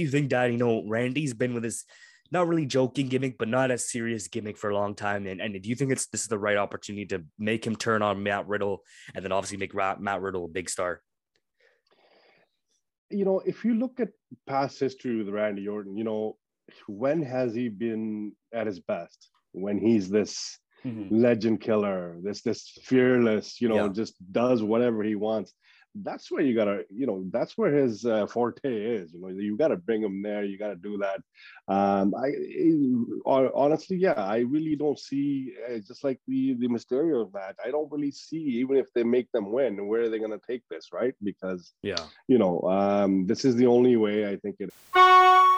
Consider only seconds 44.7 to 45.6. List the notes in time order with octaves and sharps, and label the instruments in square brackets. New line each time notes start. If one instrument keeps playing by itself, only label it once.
[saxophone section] F#4 [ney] C#6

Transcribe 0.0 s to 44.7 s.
you think, Dad? You know, Randy's been with his not really joking gimmick, but not a serious gimmick for a long time. And, and do you think it's this is the right opportunity to make him turn on Matt Riddle and then obviously make Matt Riddle a big star? you know, if you look at past history with Randy Orton, you know, when has he been at his best? When he's this mm-hmm. legend killer, this this fearless, you know, yeah. just does whatever he wants that's where you gotta you know that's where his uh, forte is you know you gotta bring him there you gotta do that. Um i honestly yeah i really don't see uh, just like the the mysterio of that i don't really see even if they make them win where are they gonna take this right? Because yeah. you know um this is the only way i think it